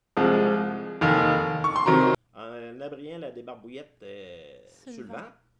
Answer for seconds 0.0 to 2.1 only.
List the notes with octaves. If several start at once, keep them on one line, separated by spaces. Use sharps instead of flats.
C2 C3 F3 G#3
F1 D#2 D#3
C#6
C6
C3 D#3 F#3 A#5